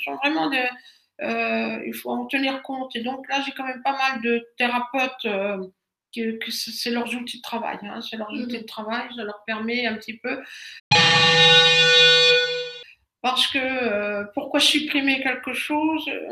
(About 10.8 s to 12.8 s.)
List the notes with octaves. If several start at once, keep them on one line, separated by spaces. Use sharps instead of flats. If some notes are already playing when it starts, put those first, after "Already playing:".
B4 G#5